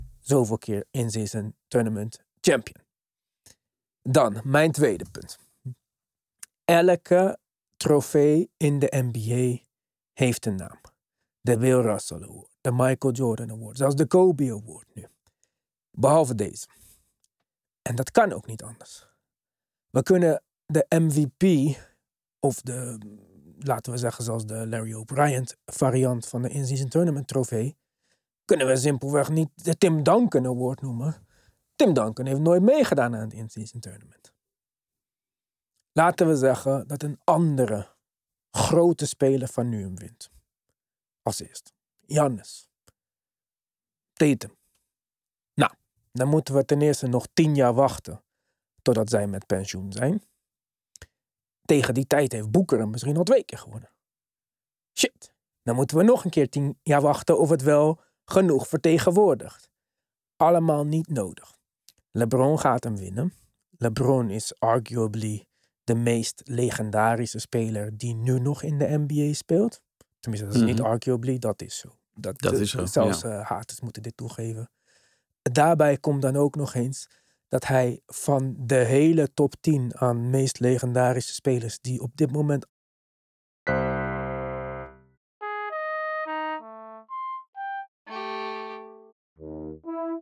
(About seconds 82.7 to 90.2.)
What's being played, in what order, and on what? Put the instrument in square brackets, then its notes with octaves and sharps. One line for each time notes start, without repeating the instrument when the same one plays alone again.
[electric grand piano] C2 C5 F#6 B6
[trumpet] G#4
D#5
D#4
A3
C6
G5
[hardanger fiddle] A3 G4
[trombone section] D#2
E4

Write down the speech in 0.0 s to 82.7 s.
zoveel keer in-season tournament champion. Dan, mijn tweede punt. Elke trofee in de NBA heeft een naam. De Bill Russell Award, de Michael Jordan Award, zelfs de Kobe Award nu. Behalve deze. En dat kan ook niet anders. We kunnen de MVP of de, laten we zeggen zoals de Larry O'Brien variant van de in-season tournament trofee, kunnen we simpelweg niet de Tim Duncan Award noemen. Tim Duncan heeft nooit meegedaan aan het in-season tournament. Laten we zeggen dat een andere grote speler van nu hem wint. Als eerst. Jannes. Tatum. Nou, dan moeten we ten eerste nog tien jaar wachten totdat zij met pensioen zijn. Tegen die tijd heeft Boeker hem misschien al twee keer gewonnen. Shit. Dan moeten we nog een keer tien jaar wachten of het wel genoeg vertegenwoordigt. Allemaal niet nodig. LeBron gaat hem winnen. LeBron is arguably de meest legendarische speler die nu nog in de NBA speelt. Tenminste, dat is niet Mhm. arguably, dat is zo. Dat, Dat is zo, Zelfs eh, haters moeten dit toegeven. Daarbij komt dan ook nog eens dat hij van de hele top 10 aan meest legendarische spelers die op dit moment